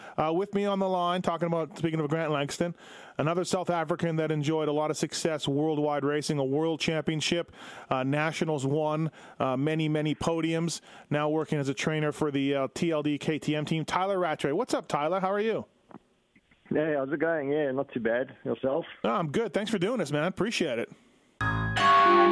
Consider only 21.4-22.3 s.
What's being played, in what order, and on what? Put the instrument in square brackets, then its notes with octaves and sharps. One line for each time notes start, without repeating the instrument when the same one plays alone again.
[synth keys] A1 [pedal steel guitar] D#6 [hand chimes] G#6
[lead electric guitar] G2 [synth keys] F#5 [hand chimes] C#6 G#6
[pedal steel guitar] F4